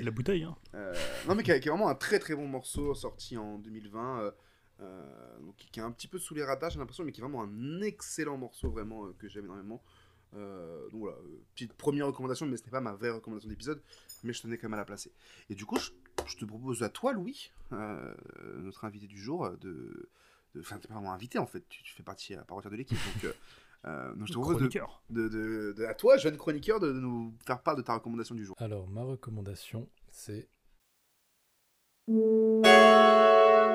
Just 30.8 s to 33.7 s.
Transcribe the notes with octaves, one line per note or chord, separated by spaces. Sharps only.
A3
F#4 G#4 C#5 E5 F#5